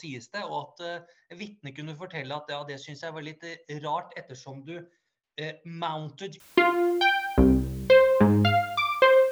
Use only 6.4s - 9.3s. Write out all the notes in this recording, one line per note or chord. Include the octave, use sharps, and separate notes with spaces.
F4
G5
C2
C5
G#2
F5
D6
C5